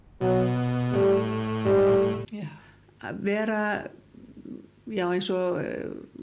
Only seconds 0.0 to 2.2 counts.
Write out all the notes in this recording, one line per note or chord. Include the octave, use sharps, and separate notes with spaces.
B2 F#3
A2 G3
G#2 G3
A2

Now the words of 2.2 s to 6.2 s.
Já. að vera já eins og eh,